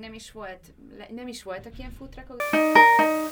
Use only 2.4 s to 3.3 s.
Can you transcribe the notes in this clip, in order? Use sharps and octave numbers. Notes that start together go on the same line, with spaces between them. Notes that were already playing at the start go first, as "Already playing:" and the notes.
Already playing: D5
D#4
A#4
D#4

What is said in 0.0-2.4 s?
nem is volt, nem is voltak ilyen futrakok,